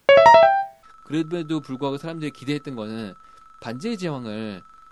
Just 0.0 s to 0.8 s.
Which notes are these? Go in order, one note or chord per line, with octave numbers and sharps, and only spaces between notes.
C#5
E5
A#5
E5
G5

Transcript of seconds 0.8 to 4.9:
그럼에도 불구하고 사람들이 기대했던 거는 반지의 제왕을